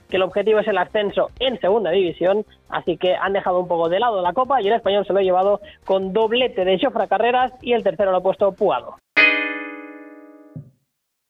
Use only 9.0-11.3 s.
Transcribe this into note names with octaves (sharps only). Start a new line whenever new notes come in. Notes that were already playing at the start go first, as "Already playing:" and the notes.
D4 D#4 G#4 B4 D5 D#5